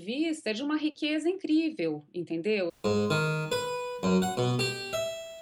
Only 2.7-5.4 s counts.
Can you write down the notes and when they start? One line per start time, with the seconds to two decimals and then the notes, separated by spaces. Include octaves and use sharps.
2.84 G#2
3.10 D#3
3.52 B4
4.03 F#2
4.22 F#5
4.37 B2
4.59 G4
4.93 E5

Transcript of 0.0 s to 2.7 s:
vista, é de uma riqueza incrível, entendeu?